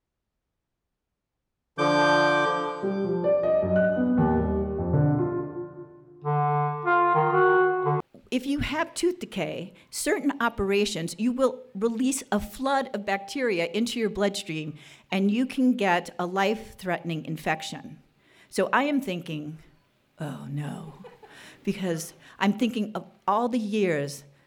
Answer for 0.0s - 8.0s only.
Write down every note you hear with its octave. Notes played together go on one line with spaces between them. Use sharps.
D3 F3 D6 G6
G3
F3
D5
D#5
F#2
F#6
B3
D#2
G3
F2
D3
F4
D3
F4
D#3
F#4
D3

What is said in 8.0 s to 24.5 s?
if you have tooth decay, certain operations, you will release a flood of bacteria into your bloodstream and you can get a life threatening infection. So I am thinking, oh no, because I'm thinking of all the years